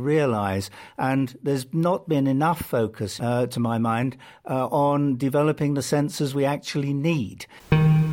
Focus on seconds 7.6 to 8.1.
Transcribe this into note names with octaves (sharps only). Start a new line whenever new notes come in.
D#3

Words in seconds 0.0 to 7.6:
realize. And there's not been enough focus, uh, to my mind, uh, on developing the sensors we actually need.